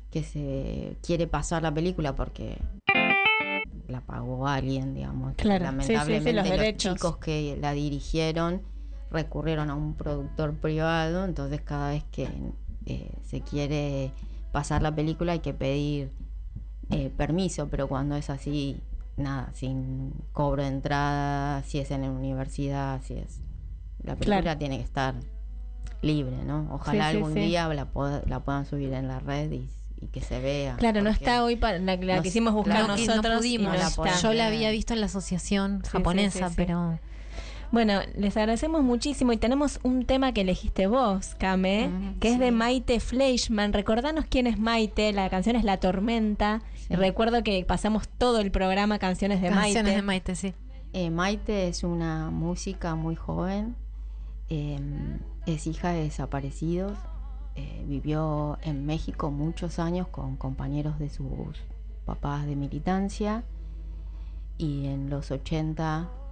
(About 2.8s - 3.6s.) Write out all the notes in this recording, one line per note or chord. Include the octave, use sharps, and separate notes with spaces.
G4
F3 A3 C4 F4
G4
A4
G3 D4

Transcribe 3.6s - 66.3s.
la pagó alguien, digamos, Claro, sí, sí, sí, lamentablemente los los, chicos que la dirigieron recurrieron a un productor privado, entonces cada vez que eh, se quiere pasar la película hay que pedir eh, permiso, pero cuando es así, nada, sin cobro de entrada, si es en la universidad, si es... La película Claro. tiene que estar libre, ¿no? Ojalá algún día la, pod- la puedan subir en la red y, y que se vea. Claro, no está hoy para la, la no- quisimos buscar claro, no nosotros. y pudimos. no está. Yo la había visto en la asociación Sí, japonesa, sí, sí, sí. pero Bueno, les agradecemos muchísimo y tenemos un tema que elegiste vos, Kame, Mm, que es de Maite Fleischmann. Recordanos quién es Maite, la canción es La Tormenta. Recuerdo que pasamos todo el programa Canciones de canciones Maite. de Maite, sí. Eh, Maite es una música muy joven, eh, es hija de desaparecidos, eh, vivió en México muchos años con compañeros de sus papás de militancia y en los 80